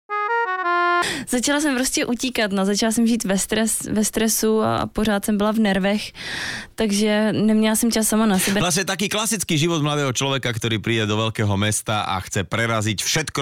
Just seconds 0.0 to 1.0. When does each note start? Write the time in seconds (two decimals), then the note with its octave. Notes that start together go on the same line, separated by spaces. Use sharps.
0.11 G#4
0.29 A#4
0.46 F#4
0.57 F#4
0.64 F4